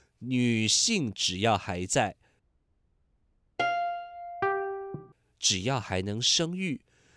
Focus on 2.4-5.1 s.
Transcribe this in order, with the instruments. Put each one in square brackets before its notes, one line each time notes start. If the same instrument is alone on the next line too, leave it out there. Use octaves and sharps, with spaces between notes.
[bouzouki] F5
[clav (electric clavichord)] G4